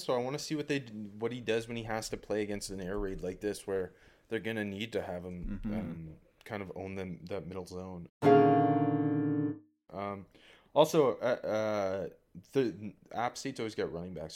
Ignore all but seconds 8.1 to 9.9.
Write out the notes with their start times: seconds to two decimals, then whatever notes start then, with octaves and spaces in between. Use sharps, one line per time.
8.22 A#2 D3 D#3 C#4 G#4 F5